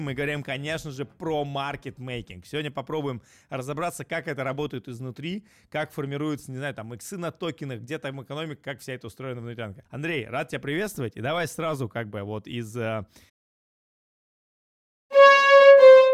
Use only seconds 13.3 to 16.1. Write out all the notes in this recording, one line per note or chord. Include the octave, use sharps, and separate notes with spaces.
C#5
C5